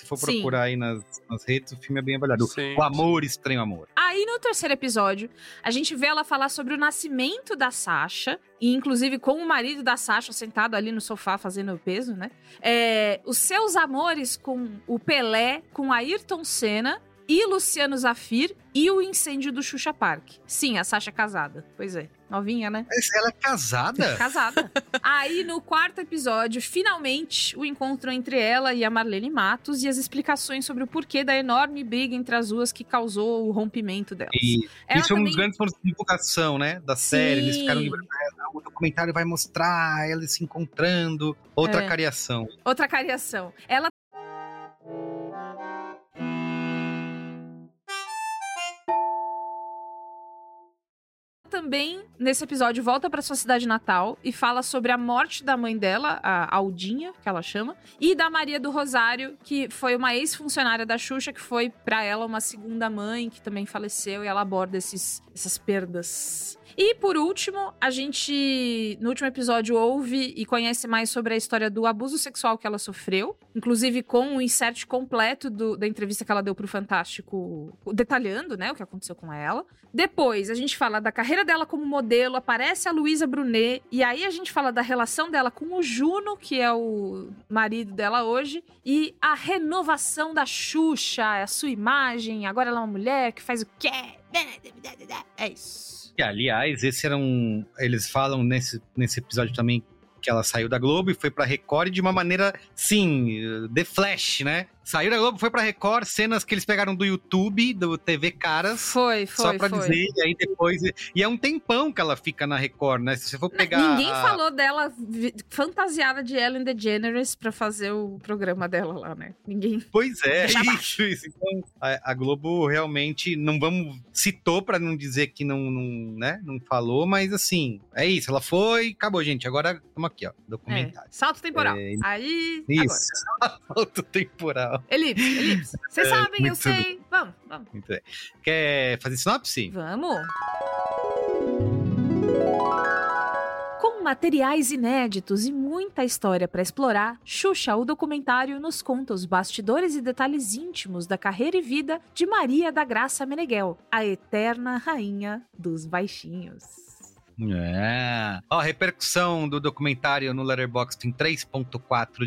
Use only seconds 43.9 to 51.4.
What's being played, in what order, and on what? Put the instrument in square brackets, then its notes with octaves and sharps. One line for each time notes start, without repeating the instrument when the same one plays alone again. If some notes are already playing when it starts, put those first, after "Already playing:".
[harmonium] D#3 G#4 G5 A#5
C#3 E3 A3
F#3 C4 F4 G4 D5
G3 D#4 F#4 C5 G5
[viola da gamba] E3 B3 G4
[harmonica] G4
A5
G5
F4
[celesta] F4 E5 A5